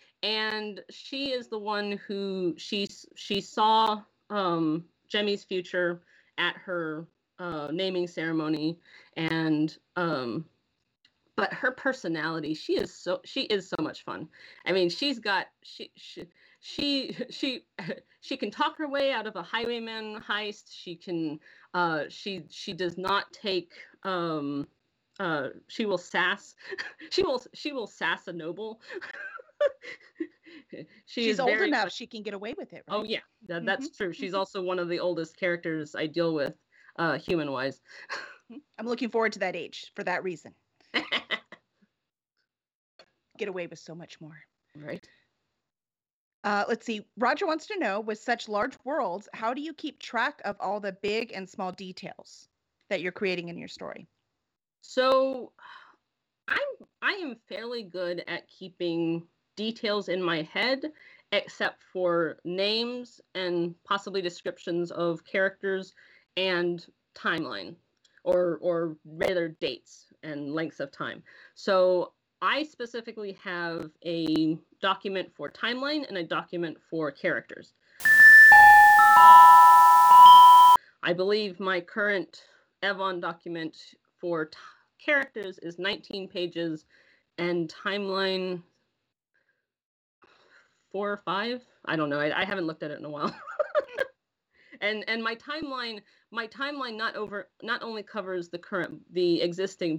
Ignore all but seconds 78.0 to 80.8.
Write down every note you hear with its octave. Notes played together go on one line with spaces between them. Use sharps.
A6
A6
G#5
E6
B5
B5
G7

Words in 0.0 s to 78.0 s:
and she is the one who she she saw um Jemmy's future at her uh naming ceremony and um but her personality she is so she is so much fun. I mean she's got she she she she, she can talk her way out of a highwayman heist. She can uh she she does not take um uh she will sass she will she will sass a noble she She's old very enough. She can get away with it. Right? Oh yeah, that, that's Mhm, true. She's also one of the oldest characters I deal with, uh, human wise. I'm looking forward to that age for that reason. Get away with so much more. right. Uh, let's see. Roger wants to know with such large worlds, how do you keep track of all the big and small details that you're creating in your story? So, I'm I am fairly good at keeping details in my head, except for names and possibly descriptions of characters and timeline, or or rather dates and lengths of time. So I specifically have a document for timeline and a document for characters.